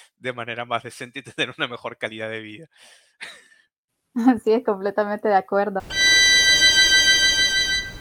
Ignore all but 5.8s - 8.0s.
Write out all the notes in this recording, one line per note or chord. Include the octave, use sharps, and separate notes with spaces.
G6 B6